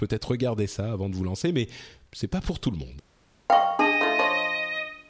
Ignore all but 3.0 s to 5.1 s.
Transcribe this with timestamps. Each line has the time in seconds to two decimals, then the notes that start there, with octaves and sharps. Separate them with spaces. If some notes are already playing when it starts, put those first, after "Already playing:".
3.50 D#5 F5 G5 C#6
3.79 D4 G#4 A4 D#5 A5
4.01 A3 F4
4.19 F3 C#5